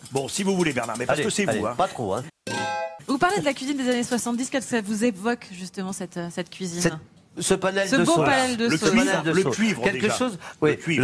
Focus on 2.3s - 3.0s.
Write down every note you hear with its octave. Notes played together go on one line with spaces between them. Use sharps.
C5 E5 G#5 A#5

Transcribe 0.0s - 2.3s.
Bon, si vous voulez, Bernard, mais parce Allez, que c'est allez, vous. Hein. Pas trop, hein.